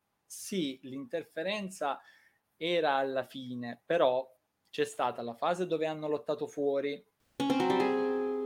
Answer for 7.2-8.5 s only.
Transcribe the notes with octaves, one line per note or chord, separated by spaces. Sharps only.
C#4
C4
F#3
G3
G#4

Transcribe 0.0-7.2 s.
sì, l'interferenza era alla fine, però c'è stata la fase dove hanno lottato fuori